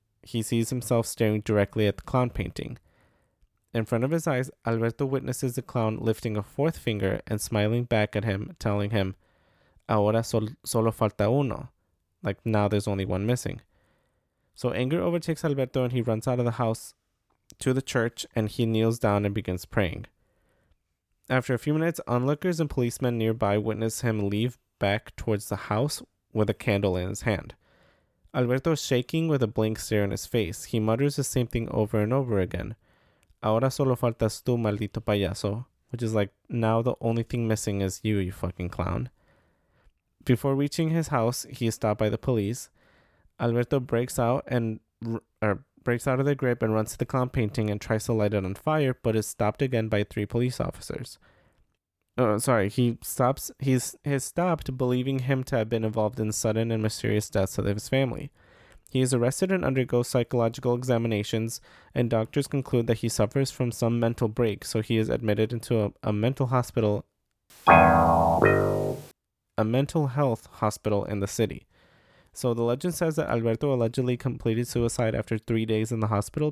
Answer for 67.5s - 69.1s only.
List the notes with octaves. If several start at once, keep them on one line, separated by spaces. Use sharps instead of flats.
E2 G2 D#3 G#5
G1 D#5